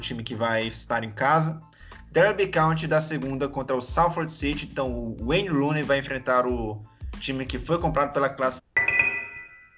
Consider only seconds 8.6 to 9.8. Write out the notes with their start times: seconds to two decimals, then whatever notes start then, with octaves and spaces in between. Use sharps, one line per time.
8.77 B6
8.88 D#7
8.99 D#7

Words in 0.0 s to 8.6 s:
time que vai estar em casa. Derby County da segunda contra o Salford City. Então o Wayne Rooney vai enfrentar o time que foi comprado pela classe